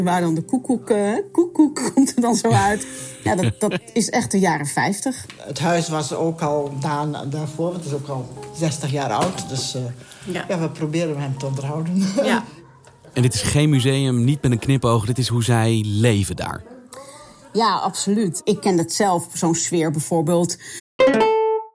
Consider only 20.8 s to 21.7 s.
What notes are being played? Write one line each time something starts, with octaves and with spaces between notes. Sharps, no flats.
C5
C#4
A3
A4